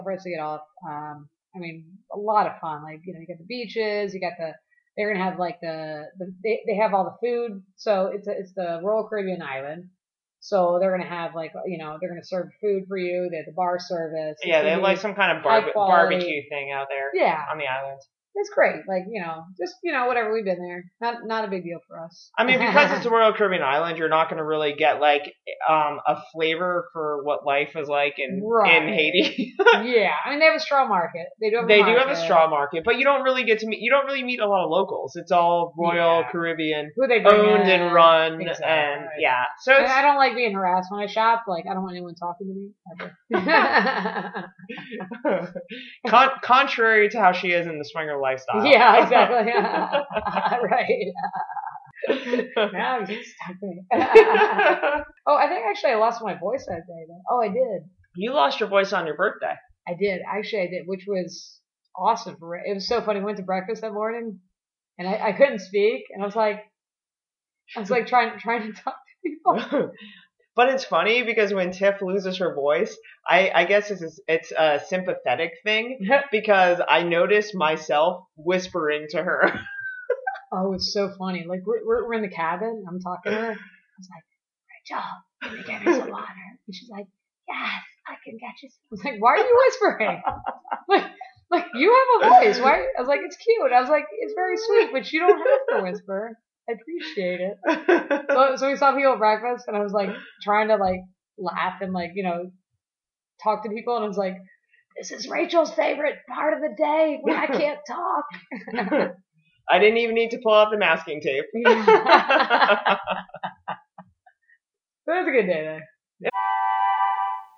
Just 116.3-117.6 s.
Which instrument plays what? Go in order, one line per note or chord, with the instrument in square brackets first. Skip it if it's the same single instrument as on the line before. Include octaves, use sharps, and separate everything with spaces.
[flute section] G5 A5 B5 D6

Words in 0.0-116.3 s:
for us to get off. Um, I mean, a lot of fun. Like you know, you got the beaches, you got the they're gonna have like the, the they they have all the food. So it's a, it's the Royal Caribbean island. So they're gonna have like you know they're gonna serve food for you. They have the bar service. yeah, they have like some kind of bar- barbecue thing out there. Yeah. On the island it's great. Like, you know, just, you know, whatever, we've been there. Not, not a big deal for us. I mean, because it's a Royal Caribbean island, you're not going to really get, like, um, a flavor for what life is like in, right. in Haiti. yeah. I mean, they have a straw market. They do have They do have a straw market, but you don't really get to meet, you don't really meet a lot of locals. It's all Royal yeah. Caribbean Who they owned in. and run. Exactly. And, yeah. So I don't like being harassed when I shop. Like, I don't want anyone talking to me. Con- contrary to how she is in the swinger lifestyle. Yeah exactly. right. now you stuck me. oh, I think actually I lost my voice that day. Oh, I did. You lost your voice on your birthday. I did. Actually, I did, which was awesome. For it was so funny. We went to breakfast that morning, and I, I couldn't speak, and I was like, I was like trying trying to talk to people. But it's funny because when Tiff loses her voice, I, I guess it's it's a sympathetic thing because I notice myself whispering to her. oh, it's so funny. Like we're, we're in the cabin. I'm talking to her. I was like, Rachel, can you get me some water? And she's like, Yes, I can get you. Some. I was like, Why are you whispering? like, like you have a voice. Why? I was like, It's cute. I was like, It's very sweet, but you don't have to whisper. I appreciate it. so, so we saw people at breakfast, and I was like trying to like laugh and like you know talk to people, and I was like, "This is Rachel's favorite part of the day when I can't talk." I didn't even need to pull out the masking tape. but it was a good day, though.